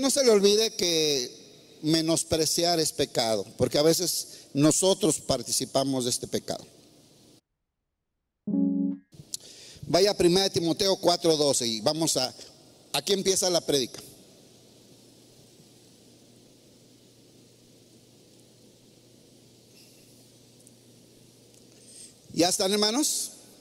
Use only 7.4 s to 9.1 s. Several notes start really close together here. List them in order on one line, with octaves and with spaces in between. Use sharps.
G#3 F#3 C#4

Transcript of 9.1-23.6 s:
Vaya a 1 Timoteo 4:12 y vamos a, aquí empieza la prédica. ¿Ya están hermanos?